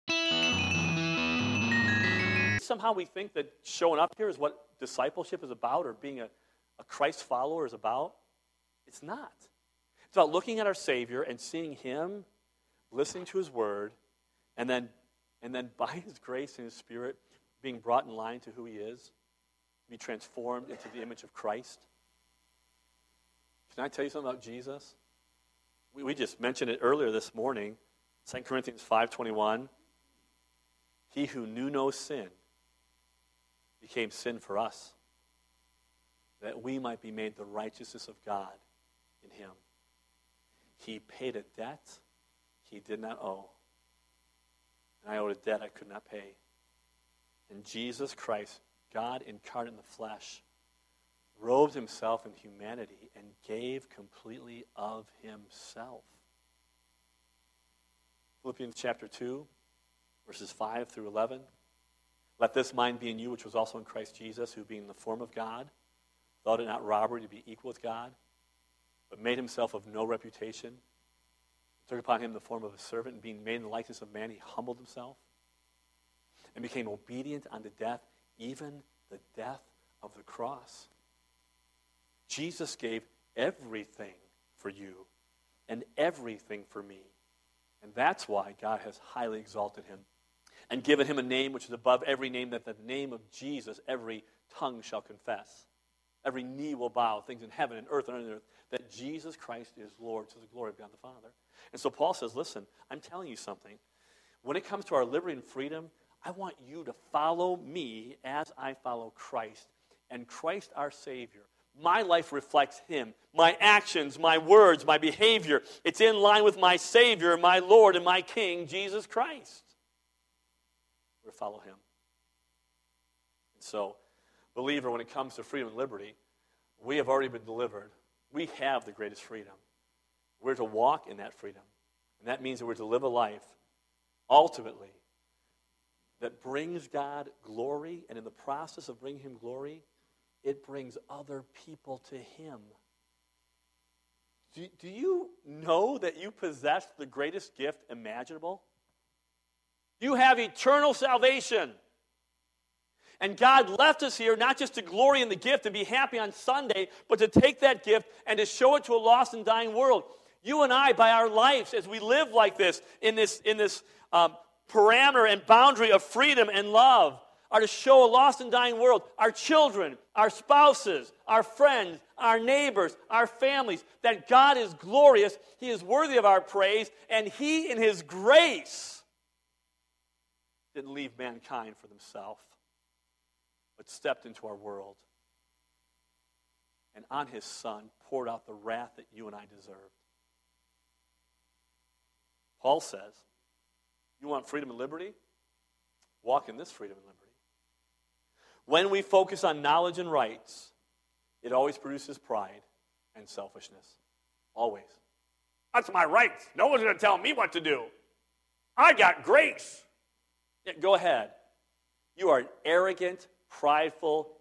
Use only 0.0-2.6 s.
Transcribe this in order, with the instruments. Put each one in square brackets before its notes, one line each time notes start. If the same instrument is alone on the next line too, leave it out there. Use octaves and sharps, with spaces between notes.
[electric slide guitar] E4 [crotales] E7
[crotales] F#7
[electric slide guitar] B3
[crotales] E7
[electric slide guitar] F#2
[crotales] D#7
[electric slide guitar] E3 [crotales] E7
[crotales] D#7
[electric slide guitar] E4
B3
[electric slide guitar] G#2 [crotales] E7
[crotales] E7
[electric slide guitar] A#3
[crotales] A#6
[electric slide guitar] G#2
[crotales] G#6
[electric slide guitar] F#3 [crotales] B6
[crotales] C#7
[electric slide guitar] G#2
[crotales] D#7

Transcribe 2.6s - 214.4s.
somehow we think that showing up here is what discipleship is about or being a, a Christ follower is about. It's not. It's about looking at our Savior and seeing Him, listening to His Word, and then, and then by His grace and His Spirit, being brought in line to who He is, be transformed into the image of Christ. Can I tell you something about Jesus? We, we just mentioned it earlier this morning. 2 Corinthians 5:21 He who knew no sin became sin for us that we might be made the righteousness of God in him. He paid a debt he did not owe. And I owed a debt I could not pay. And Jesus Christ, God incarnate in the flesh, robed himself in humanity and gave completely of himself. Philippians chapter 2, verses 5 through 11. Let this mind be in you, which was also in Christ Jesus, who being in the form of God, thought it not robbery to be equal with God, but made himself of no reputation, took upon him the form of a servant, and being made in the likeness of man, he humbled himself and became obedient unto death, even the death of the cross. Jesus gave everything for you and everything for me. And that's why God has highly exalted him and given him a name which is above every name, that the name of Jesus every tongue shall confess. Every knee will bow, things in heaven and earth and under the earth, that Jesus Christ is Lord to the glory of God the Father. And so Paul says, listen, I'm telling you something. When it comes to our liberty and freedom, I want you to follow me as I follow Christ. And Christ, our Savior, my life reflects Him. My actions, my words, my behavior, it's in line with my Savior, my Lord, and my King, Jesus Christ. We're to follow Him. And so, believer, when it comes to freedom and liberty, we have already been delivered. We have the greatest freedom. We're to walk in that freedom. And that means that we're to live a life, ultimately, that brings God glory. And in the process of bringing Him glory, it brings other people to Him. Do, do you know that you possess the greatest gift imaginable? You have eternal salvation. And God left us here not just to glory in the gift and be happy on Sunday, but to take that gift and to show it to a lost and dying world. You and I, by our lives, as we live like this, in this, in this um, parameter and boundary of freedom and love, are to show a lost and dying world, our children, our spouses, our friends, our neighbors, our families, that God is glorious, He is worthy of our praise, and He, in His grace, didn't leave mankind for themselves, but stepped into our world. And on His Son poured out the wrath that you and I deserved. Paul says, You want freedom and liberty? Walk in this freedom and liberty. When we focus on knowledge and rights, it always produces pride and selfishness. Always. That's my rights. No one's going to tell me what to do. I got grace. Yeah, go ahead. You are an arrogant, prideful